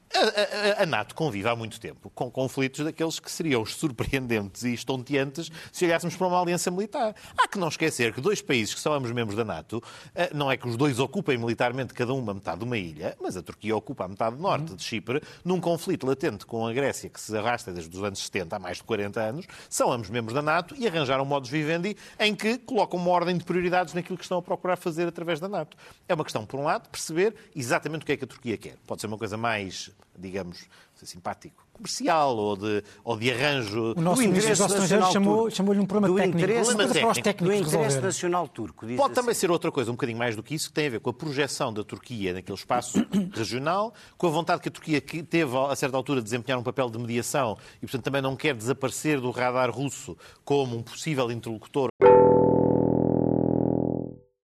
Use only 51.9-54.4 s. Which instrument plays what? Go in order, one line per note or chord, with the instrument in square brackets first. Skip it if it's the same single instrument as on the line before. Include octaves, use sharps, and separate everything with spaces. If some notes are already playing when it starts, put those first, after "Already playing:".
[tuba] E1 [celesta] G4 B4 A5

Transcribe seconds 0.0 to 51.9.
A, a, a, NATO convive há muito tempo com conflitos daqueles que seriam surpreendentes e estonteantes se olhássemos para uma aliança militar. Há que não esquecer que dois países que são ambos membros da NATO, eh, não é que os dois ocupem militarmente cada uma metade de uma ilha, mas a Turquia ocupa a metade norte de Chipre, num conflito latente com a Grécia que se arrasta desde os anos 70 há mais de 40 anos, são ambos membros da NATO e arranjaram modus vivendi em que colocam uma ordem de prioridades naquilo que estão a procurar fazer através da NATO. É uma questão, por um lado, perceber exatamente o que é que a Turquia quer. Pode ser uma coisa mais digamos, simpático, comercial ou de, ou de arranjo. O nosso ministro dos Estrangeiros chamou-lhe chamou um problema do técnico. Interesse, problema técnico, técnicos do interesse nacional turco. Pode assim. também ser outra coisa, um bocadinho mais do que isso, que tem a ver com a projeção da Turquia naquele espaço regional, com a vontade que a Turquia teve, a certa altura, de desempenhar um papel de mediação e, portanto, também não quer desaparecer do radar russo como um possível interlocutor